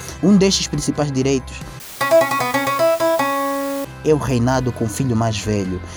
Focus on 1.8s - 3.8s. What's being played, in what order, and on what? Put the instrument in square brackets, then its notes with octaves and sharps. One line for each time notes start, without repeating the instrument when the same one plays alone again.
[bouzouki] C#4
E4
C#4
C#4
B3
C#4
C#4
E4
E4
C#4